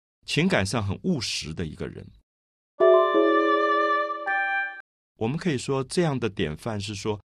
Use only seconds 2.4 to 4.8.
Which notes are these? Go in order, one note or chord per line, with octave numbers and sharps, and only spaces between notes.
F#4 G#4 D5 E5
C6
E4 G#4 C#5
G5 A6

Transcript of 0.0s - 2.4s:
情感上很务实的一个人。